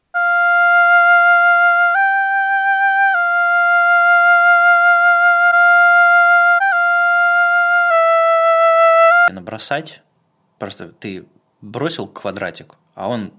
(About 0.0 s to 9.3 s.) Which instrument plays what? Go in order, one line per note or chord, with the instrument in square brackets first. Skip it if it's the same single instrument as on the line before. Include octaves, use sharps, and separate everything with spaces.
[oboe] F5
G5
F5
F5
G5
F5
E5
F5